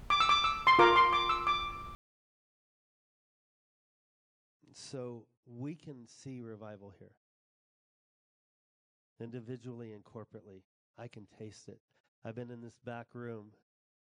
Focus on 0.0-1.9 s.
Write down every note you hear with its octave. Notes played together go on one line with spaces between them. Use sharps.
D6
E6
D6
E6
C6
F4 A#4 D6
C6
D6
E6
D6